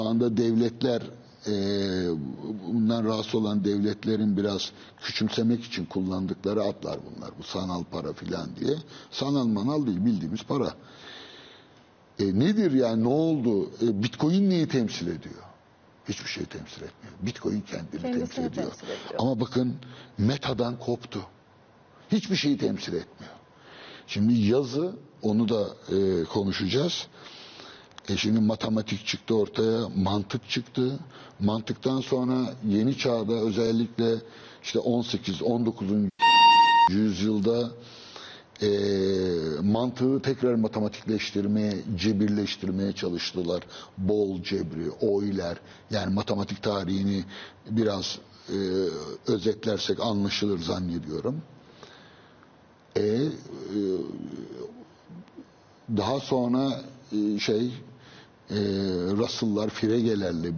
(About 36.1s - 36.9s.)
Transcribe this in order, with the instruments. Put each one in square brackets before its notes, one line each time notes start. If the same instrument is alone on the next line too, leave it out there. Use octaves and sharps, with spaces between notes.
[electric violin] A#5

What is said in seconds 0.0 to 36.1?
anda devletler e, bundan rahatsız olan devletlerin biraz küçümsemek için kullandıkları adlar bunlar. Bu sanal para filan diye. Sanal manal değil bildiğimiz para. E, nedir yani ne oldu? E, Bitcoin neyi temsil ediyor? Hiçbir şey temsil etmiyor. Bitcoin kendini Kendisini temsil ediyor. temsil ediyor. Ama bakın metadan koptu. Hiçbir şeyi temsil etmiyor. Şimdi yazı onu da e, konuşacağız. E şimdi matematik çıktı ortaya, mantık çıktı. Mantıktan sonra yeni çağda özellikle işte 18-19.